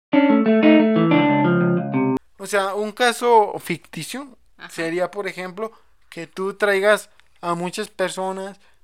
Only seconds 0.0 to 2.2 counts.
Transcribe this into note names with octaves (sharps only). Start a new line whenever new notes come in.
C#4 D4
A3
A3
A3 D#4
A3
E3
C#2 D4
C#2
F3
C#2
C#2
C3